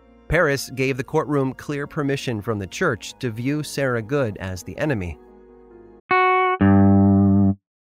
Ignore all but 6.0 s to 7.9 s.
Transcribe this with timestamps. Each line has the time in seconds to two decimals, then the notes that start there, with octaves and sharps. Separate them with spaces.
6.11 F#4
6.61 G2